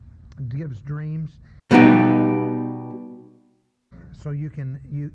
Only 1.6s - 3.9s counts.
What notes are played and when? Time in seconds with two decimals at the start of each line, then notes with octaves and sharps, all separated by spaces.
1.71 B2 G3 B3 D#4 G4